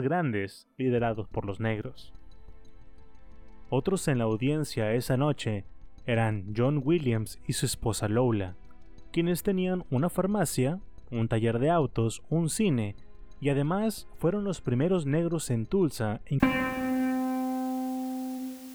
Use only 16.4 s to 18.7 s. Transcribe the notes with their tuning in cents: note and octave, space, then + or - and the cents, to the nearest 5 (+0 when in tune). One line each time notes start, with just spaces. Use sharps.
C4 -25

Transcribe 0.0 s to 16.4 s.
grandes liderados por los negros. Otros en la audiencia esa noche eran John Williams y su esposa Lola, quienes tenían una farmacia un taller de autos, un cine y además fueron los primeros negros en Tulsa en